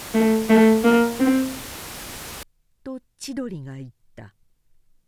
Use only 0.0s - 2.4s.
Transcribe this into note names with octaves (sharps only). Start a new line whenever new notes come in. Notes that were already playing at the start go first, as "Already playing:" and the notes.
A3
A3
A#3
C4